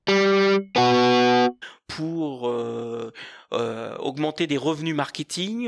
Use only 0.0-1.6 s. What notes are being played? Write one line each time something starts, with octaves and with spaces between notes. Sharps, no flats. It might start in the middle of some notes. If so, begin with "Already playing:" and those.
G3
B3 F#4